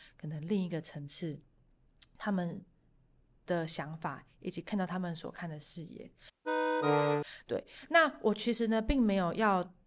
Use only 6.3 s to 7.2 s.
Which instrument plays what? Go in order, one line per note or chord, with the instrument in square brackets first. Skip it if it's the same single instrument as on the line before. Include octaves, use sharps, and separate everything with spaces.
[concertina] D#4 B4
[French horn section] D3 [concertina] A#4 D#6